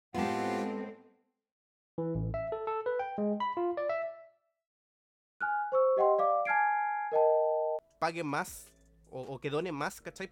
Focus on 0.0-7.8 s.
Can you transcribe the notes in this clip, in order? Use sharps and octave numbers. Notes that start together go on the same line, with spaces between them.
A2 G#3 B3 C4 F4 G4 A4 F#5
E3
A1
E5
A4
A4
B4
G5
G#3
B5
F4
D5
E5
G#5 F6 F#6
C5 C#6 E6
G4 D#5 F#5 G5 C6
D5 F5 D6
G#5 A5 F6 G#6 C7 D7
A#4 D#5 G5 A5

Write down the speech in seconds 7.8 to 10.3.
pague más. O, que done más, ¿cachai?